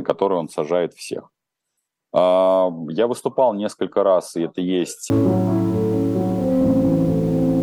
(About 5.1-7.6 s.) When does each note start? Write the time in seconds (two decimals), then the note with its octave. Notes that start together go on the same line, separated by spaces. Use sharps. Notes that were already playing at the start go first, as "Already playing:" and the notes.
Already playing: A2 C#4 E4
5.25 F#3
5.47 E4
5.70 A2
5.92 C#4
6.15 F#3
6.38 C4
6.60 A1
6.83 E3
7.06 A2
7.28 C4